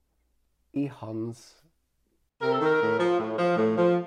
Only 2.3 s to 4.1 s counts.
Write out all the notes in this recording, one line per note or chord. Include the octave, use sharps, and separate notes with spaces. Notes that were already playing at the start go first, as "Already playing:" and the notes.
C3 A#4
A4
D#3 A#4
A2
F3
A2
F3
A2
F3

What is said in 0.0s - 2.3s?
i hans